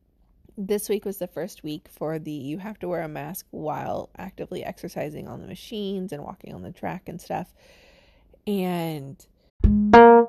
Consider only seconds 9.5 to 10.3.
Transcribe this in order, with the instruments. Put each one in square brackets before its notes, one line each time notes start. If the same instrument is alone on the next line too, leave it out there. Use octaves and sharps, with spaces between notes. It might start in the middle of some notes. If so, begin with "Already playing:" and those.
[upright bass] G#3
A#3